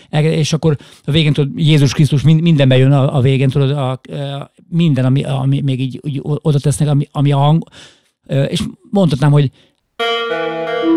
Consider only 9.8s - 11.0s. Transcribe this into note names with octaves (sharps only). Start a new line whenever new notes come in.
A#3
E3
A#3
E4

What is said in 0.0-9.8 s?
És akkor a végén tudod, Jézus Krisztus mindenbe jön a, a végén, tudod, a, a, minden, ami, ami még így, így oda tesznek, ami, ami a hang. És mondhatnám, hogy